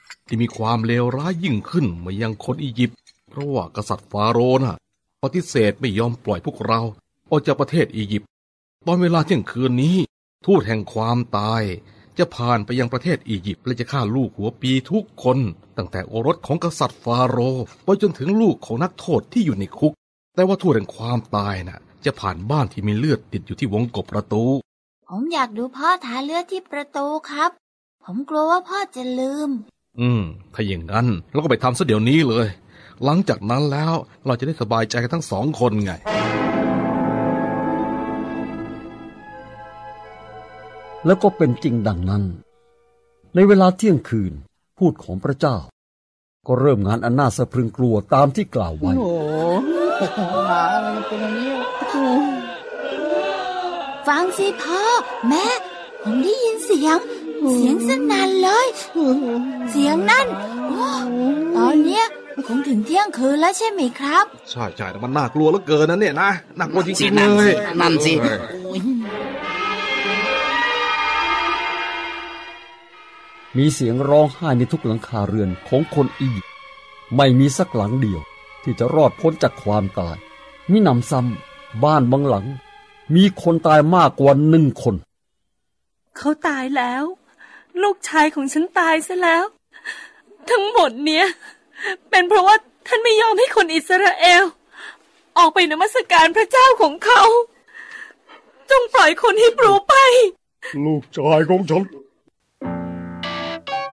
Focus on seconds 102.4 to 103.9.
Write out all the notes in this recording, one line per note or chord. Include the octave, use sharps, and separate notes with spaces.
F2 A#2 C4
E4 D5
C#5 G5 C#6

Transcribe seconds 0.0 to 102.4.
ที่มีความเลวร้ายยิ่งขึ้นมายังคนอียิปต์เพราะว่ากษัตริย์ฟาโรห์น่ะปฏิเสธไม่ยอมปล่อยพวกเราออกจากประเทศอียิปต์ตอนเวลาเที่ยงคืนนี้ทูตแห่งความตายจะผ่านไปยังประเทศอียิปต์และจะฆ่าลูกหัวปีทุกคนตั้งแต่โอรสของกษัตริย์ฟาโรห์ไปจนถึงลูกของนักโทษที่อยู่ในคุกแต่ว่าทูตแห่งความตายน่ะ จะผ่านบ้านที่มีเลือดติดอยู่ที่วงกบประตูผมอยากดูพ่อทาเลือดที่ประตูครับผมกลัวว่าพ่อจะลืมอืมถ้าอย่างนั้นเราก็ไปทำซะเดี๋ยวนี้เลยหลังจากนั้นแล้วเราจะได้สบายใจกันทั้งสองคนไงแล้วก็เป็นจริงดังนั้นในเวลาเที่ยงคืนพูดของพระเจ้าก็เริ่มงานอันน่าสะพรึงกลัวตามที่กล่าวไว้โอ้โหหมาอะไรมันเป็นอย่างนี้ฟังสิพ่อแม่ผมได้ยินเสียงเสียงสนั่นเลยเสียงนั่นโอ้ตอนเนี้ยคงถึงเที่ยงคืนแล้วใช่ไหมครับ ใช่ใช่แต่มันน่ากลัวเหลือเกินนะเนี่ยนะน่ากลัวจริงๆนั่เลนสิยนั่นสิเออโอ้ยมีเสียงร้องไห้ในทุกหลังคาเรือนของคนอียิปต์ไม่มีสักหลังเดียวที่จะรอดพ้นจากความตายมิหนำซ้ำบ้านบางหลังมีคนตายมากกว่าหนึ่งคนเขาตายแล้วลูกชายของฉันตายซะแล้วทั้งหมดเนี้ยเป็นเพราะว่าท่านไม่ยอมให้คนอิสราเอลออกไปนมัสการพระเจ้าของเขาจงปล่อยคนฮิบรูไปลูกชายของฉัน